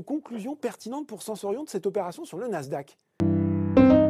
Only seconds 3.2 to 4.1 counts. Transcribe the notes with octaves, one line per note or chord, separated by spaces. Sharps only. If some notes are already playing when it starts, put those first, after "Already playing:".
Already playing: G2 E3
C4
D#4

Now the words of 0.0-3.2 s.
conclusions pertinentes pour Sensorion de cette opération sur le Nasdaq?